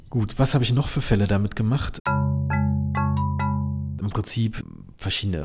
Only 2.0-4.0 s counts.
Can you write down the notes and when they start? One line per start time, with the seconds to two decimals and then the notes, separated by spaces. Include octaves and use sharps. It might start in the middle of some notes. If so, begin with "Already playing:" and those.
2.06 F2 C#3 G#3 B5
2.50 F2 C#3 G#3
2.95 F2 C#3 G#3 C#6
3.17 B5
3.39 F2 C#3 G#3 B5